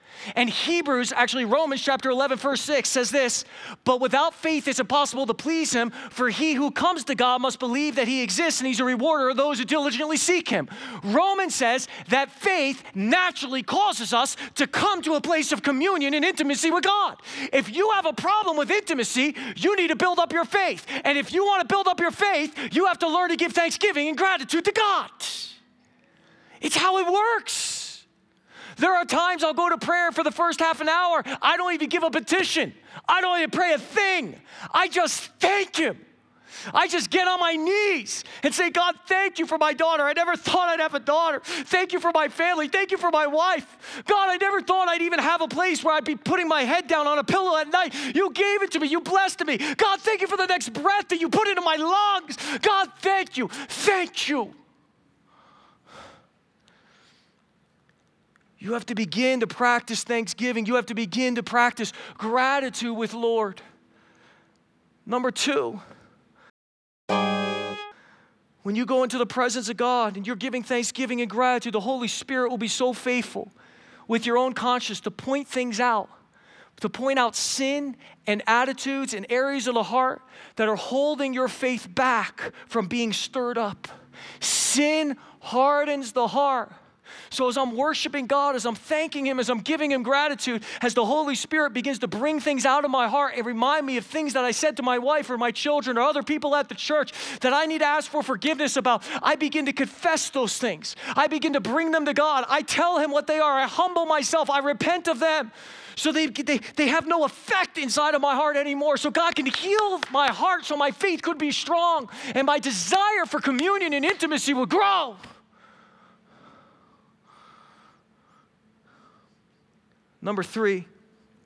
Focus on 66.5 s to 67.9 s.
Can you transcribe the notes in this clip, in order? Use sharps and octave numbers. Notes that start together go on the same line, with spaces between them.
G#2 G3 G#4 C5 D5 G5